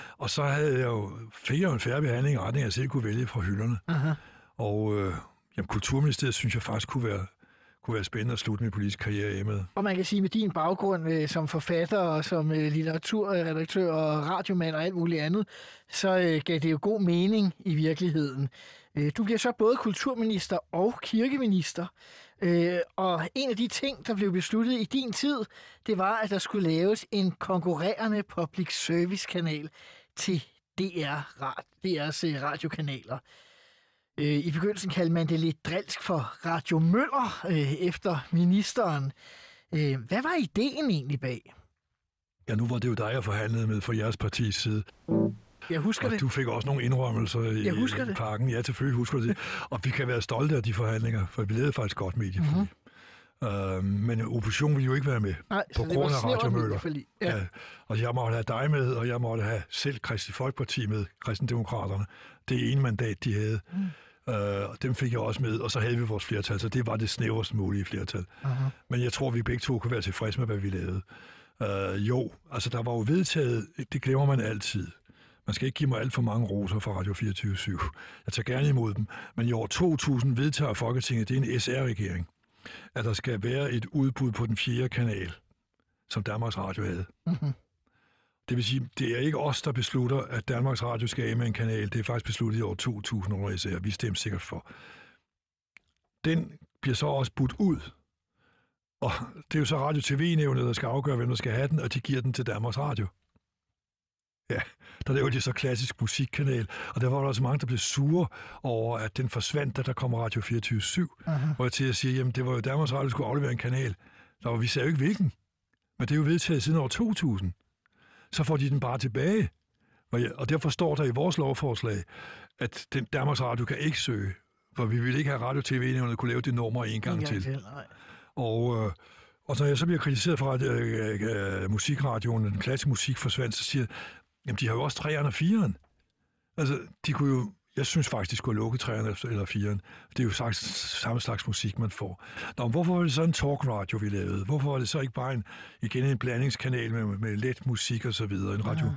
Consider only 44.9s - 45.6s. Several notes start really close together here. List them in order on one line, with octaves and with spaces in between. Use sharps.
E3 A2 G3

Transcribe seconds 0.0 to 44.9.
Og så havde jeg jo fik jeg jo en færre behandling i retning, jeg selv kunne vælge fra hylderne. Aha. Og øh, jamen, Kulturministeriet synes jeg faktisk kunne være, kunne være spændende at slutte min politiske karriere af med. Og man kan sige, med din baggrund øh, som forfatter og som øh, litteraturredaktør og radiomand og alt muligt andet, så øh, gav det jo god mening i virkeligheden. Øh, du bliver så både kulturminister og kirkeminister, øh, og en af de ting, der blev besluttet i din tid, det var, at der skulle laves en konkurrerende public service kanal til DR, DR's øh, radiokanaler. Øh, I begyndelsen kaldte man det lidt drilsk for Radio Møller øh, efter ministeren. Øh, hvad var ideen egentlig bag? Ja, nu var det jo dig, jeg forhandlede med fra jeres partis side.